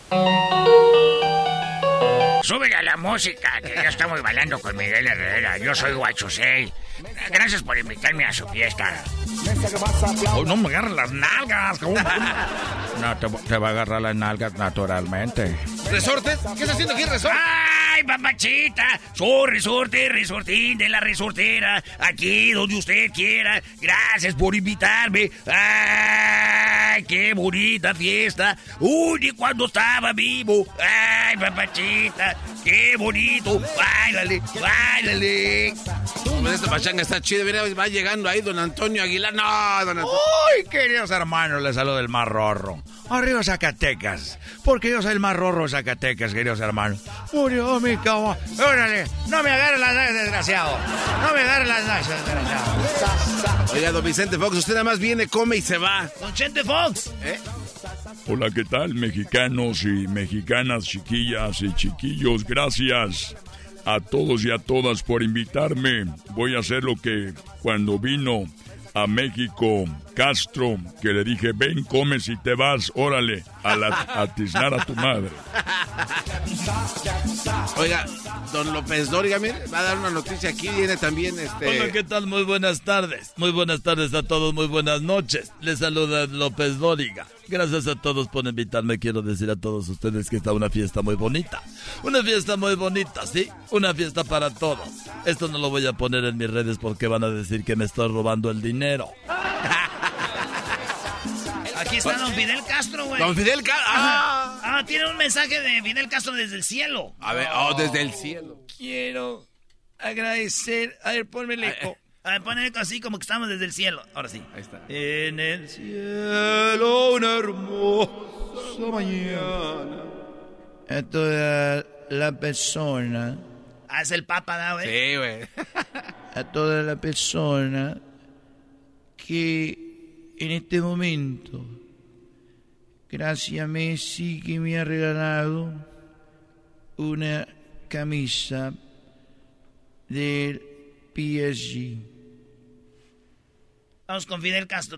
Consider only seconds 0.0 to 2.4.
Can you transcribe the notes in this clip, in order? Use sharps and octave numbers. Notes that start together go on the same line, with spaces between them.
F#3
A#5
F#4
A#4
D4
G5
F#5
G#5
C#5
B2
G5